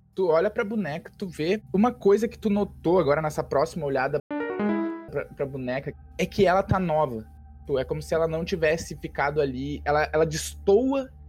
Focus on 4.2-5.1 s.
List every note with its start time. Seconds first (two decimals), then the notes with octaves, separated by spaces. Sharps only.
4.31 D4
4.40 A#4
4.50 F#4
4.59 G#3
4.69 E4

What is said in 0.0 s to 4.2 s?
Tu olha pra boneca, tu vê uma coisa que tu notou agora nessa próxima olhada